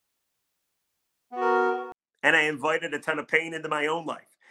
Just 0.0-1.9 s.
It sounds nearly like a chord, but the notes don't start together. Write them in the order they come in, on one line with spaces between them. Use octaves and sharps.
B3 F#4 A#4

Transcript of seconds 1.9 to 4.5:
and I invited a ton of pain into my own life.